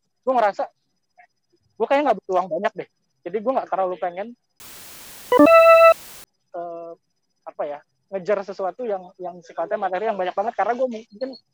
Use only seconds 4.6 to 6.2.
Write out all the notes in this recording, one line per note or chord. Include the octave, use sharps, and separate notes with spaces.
B4
D4
E5